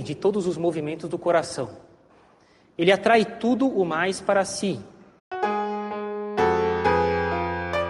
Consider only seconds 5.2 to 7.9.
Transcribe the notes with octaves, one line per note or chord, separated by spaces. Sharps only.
F#4
G#3 G#4
G#3
F2 F#4 A4
F2 G#4 B4
F4
D5